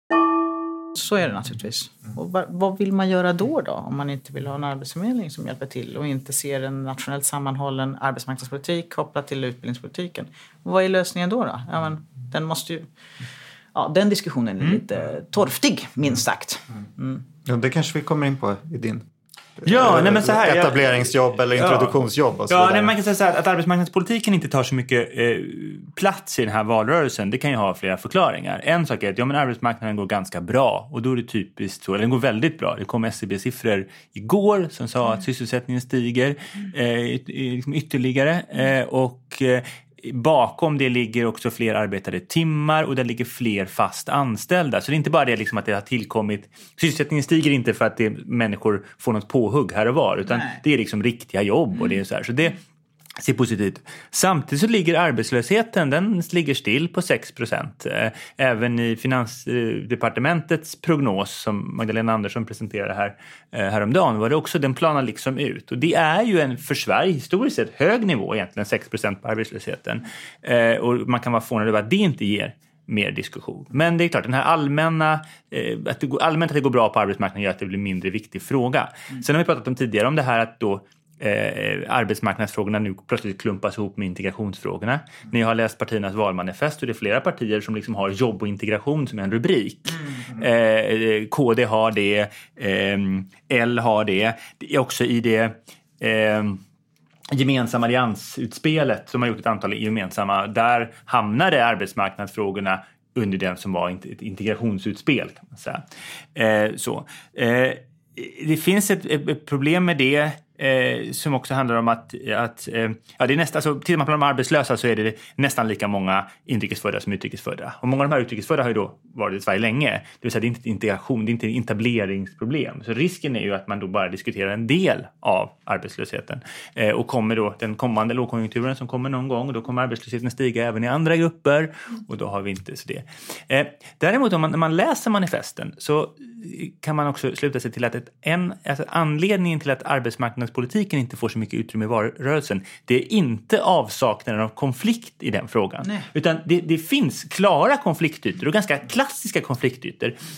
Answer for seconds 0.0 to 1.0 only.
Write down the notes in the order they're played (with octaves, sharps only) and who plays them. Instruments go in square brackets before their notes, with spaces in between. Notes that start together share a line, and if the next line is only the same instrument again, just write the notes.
[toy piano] E4 E5 A5 C#6 D6